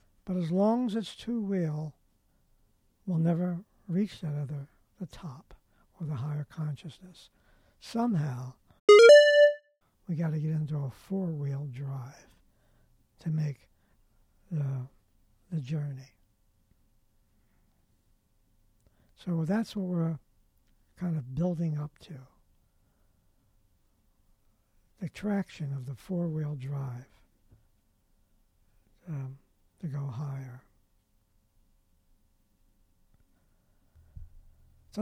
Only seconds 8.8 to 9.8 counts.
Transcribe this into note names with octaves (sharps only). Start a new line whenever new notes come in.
G#4
A#4
D5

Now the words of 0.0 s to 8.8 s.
But as long as it's two wheel, we'll never reach that other, the top or the higher consciousness. Somehow,